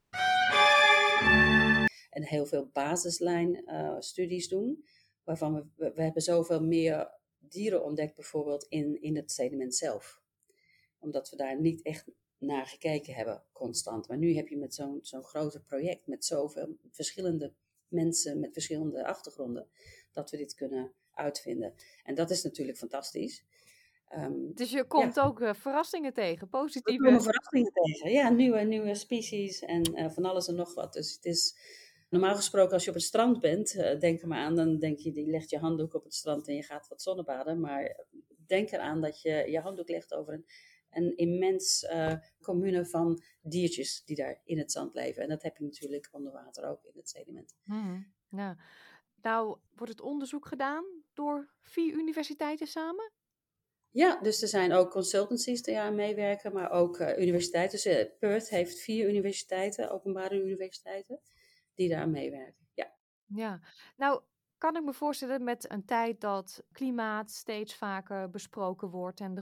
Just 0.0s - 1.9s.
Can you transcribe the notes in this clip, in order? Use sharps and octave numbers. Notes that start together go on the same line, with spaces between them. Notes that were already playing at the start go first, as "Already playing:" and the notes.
F#5 G5
G#4 D5 G#5 D6 A6
D2 A3 A5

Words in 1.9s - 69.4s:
en heel veel basislijn uh, studies doen, waarvan we, we hebben zoveel meer dieren ontdekt bijvoorbeeld in, in het sediment zelf. Omdat we daar niet echt naar gekeken hebben constant. Maar nu heb je met zo'n zo'n groot project met zoveel verschillende mensen met verschillende achtergronden, dat we dit kunnen uitvinden. En dat is natuurlijk fantastisch. Um, dus je komt ja. ook uh, verrassingen tegen, positieve... We komen verrassingen tegen, ja, nieuwe, nieuwe species en uh, van alles en nog wat. Dus het is normaal gesproken als je op het strand bent, uh, denk er maar aan, dan denk je, die legt je handdoek op het strand en je gaat wat zonnebaden. Maar denk eraan dat je je handdoek legt over een, een immens commune van diertjes die daar in het zand leven. En dat heb je natuurlijk onder water ook in het sediment. Hmm, ja. Nou, wordt het onderzoek gedaan door vier universiteiten samen? Ja, dus er zijn ook consultancies die aan meewerken, maar ook uh, universiteiten. Dus uh, Perth heeft vier universiteiten, openbare universiteiten, die daar aan meewerken. Ja. ja, nou kan ik me voorstellen met een tijd dat klimaat steeds vaker besproken wordt en de